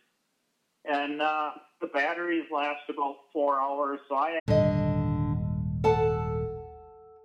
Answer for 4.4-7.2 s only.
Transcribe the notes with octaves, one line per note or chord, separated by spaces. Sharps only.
D#1 G#1 D3 G3 D#5
A4 F#5 A5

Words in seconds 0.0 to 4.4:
and uh, the batteries last about four hours. So I